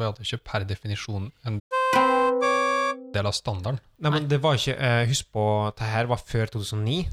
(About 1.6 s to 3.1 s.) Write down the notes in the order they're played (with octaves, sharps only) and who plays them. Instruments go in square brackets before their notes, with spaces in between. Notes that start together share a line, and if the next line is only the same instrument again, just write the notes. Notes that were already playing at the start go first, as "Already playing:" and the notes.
[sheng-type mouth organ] C5
[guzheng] C4 B4
[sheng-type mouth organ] C#5 D6